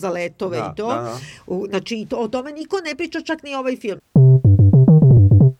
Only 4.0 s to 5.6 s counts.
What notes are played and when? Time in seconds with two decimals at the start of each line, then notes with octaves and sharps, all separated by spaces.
4.16 C3
4.45 G2
4.59 G2
4.73 C3
4.88 D#3
5.02 C3
5.11 A#2
5.17 G2
5.31 G2
5.40 C3